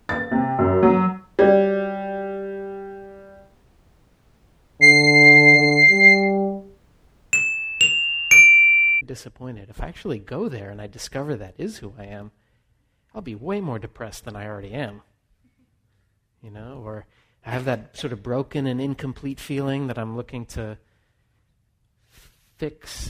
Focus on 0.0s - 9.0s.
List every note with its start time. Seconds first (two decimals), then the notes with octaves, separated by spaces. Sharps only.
0.09 A6
0.31 C3
0.59 F#2
0.83 F#3
1.39 G3 F#4 C#5 D5
4.81 D3 C7
5.55 D3
5.90 G3
7.33 E7
7.81 F7
8.31 D7